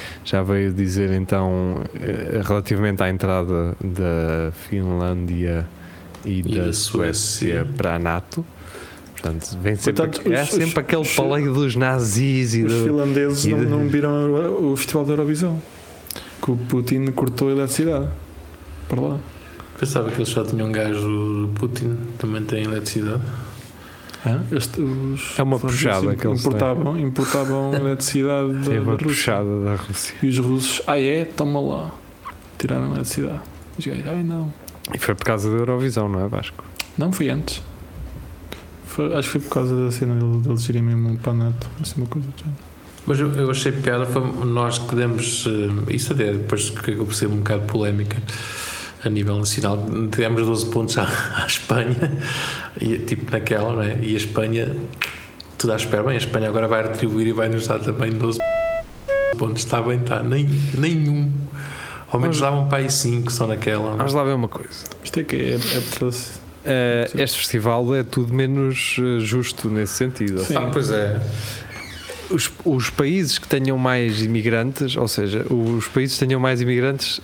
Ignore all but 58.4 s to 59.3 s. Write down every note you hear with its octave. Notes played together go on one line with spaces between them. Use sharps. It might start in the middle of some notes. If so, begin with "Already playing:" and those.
Already playing: E5
C#5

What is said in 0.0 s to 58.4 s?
Já veio dizer então, eh, relativamente à entrada da Finlândia e, E da, da Suécia, para a NATO. Portanto, vem sempre, Portanto, é os- sempre os- aquele os- paleio dos nazis e Os do, finlandeses e não, de- não viram o Festival da Eurovisão. Que o Putin cortou a eletricidade. Para lá. Pensava que eles só tinham um gajo Putin, também tem eletricidade. Este- É uma puxada que eles têm. importavam, importavam eletricidade da, É da uma Rússia. puxada da Rússia. E os russos, ah é? Toma lá. Tiraram a eletricidade. Os gajos, ai não. E foi por causa da Eurovisão, não é Vasco? Não, foi antes. Foi- acho que foi por causa da cena deles irem mesmo para a NATO. Assim, uma coisa do género. Mas eu, eu achei piada foi nós que demos eh, isso até depois que eu percebo um bocado polémica a nível nacional, demos 12 pontos à, à Espanha, e, tipo naquela, não é? E a Espanha, tudo à espera, bem, a Espanha agora vai retribuir e vai nos dar também 12